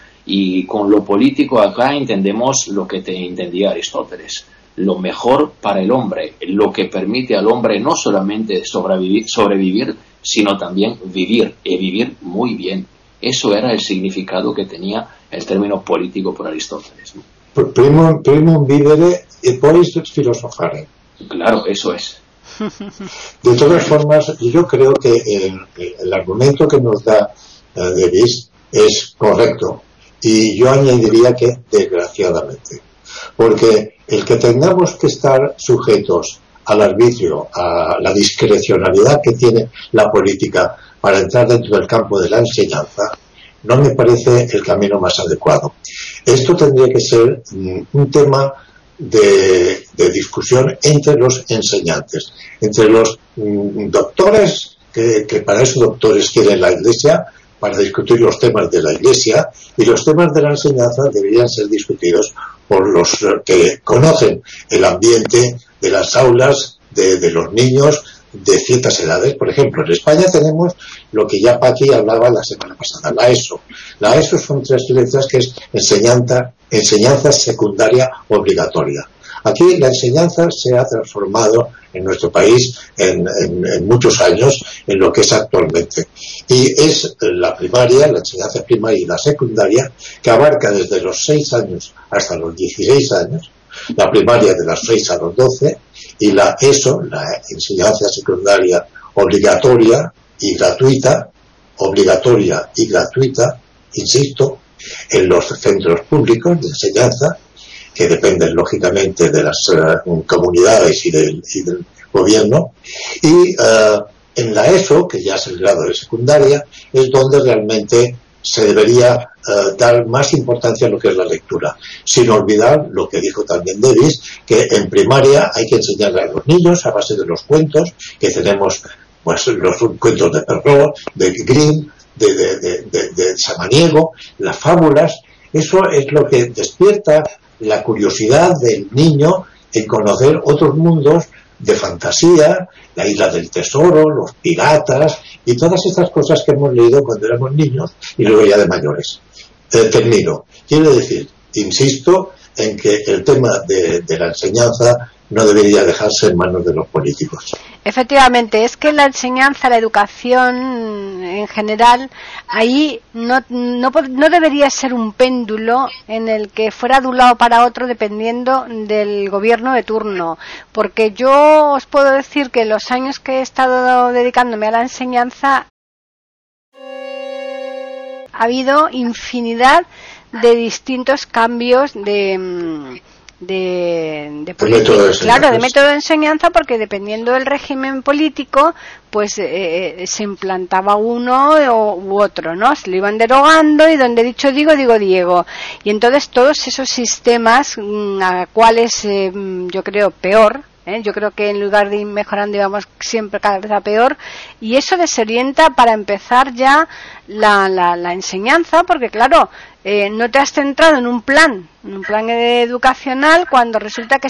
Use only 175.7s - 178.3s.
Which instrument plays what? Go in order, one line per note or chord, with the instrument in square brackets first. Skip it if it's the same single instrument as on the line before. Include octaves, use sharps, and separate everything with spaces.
[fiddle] C4 C#5